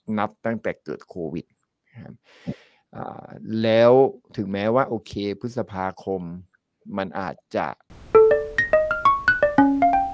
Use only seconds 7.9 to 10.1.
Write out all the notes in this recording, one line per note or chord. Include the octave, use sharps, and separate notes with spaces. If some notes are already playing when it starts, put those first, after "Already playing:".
A4
D5
A#6
D#5
F6
C#6
F#6
D5
C#4
F5
G5